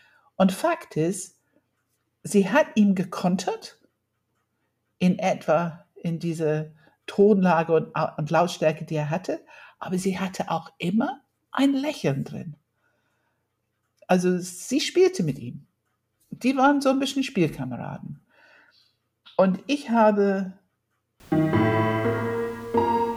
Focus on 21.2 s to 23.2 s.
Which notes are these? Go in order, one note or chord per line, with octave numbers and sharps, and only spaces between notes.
D#3
A2
A#3
A#3 A#5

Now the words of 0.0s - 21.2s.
Und Fakt ist, sie hat ihm gekontert in etwa in diese Tonlage und, und Lautstärke, die er hatte, aber sie hatte auch immer ein Lächeln drin. Also sie spielte mit ihm. Die waren so ein bisschen Spielkameraden. Und ich habe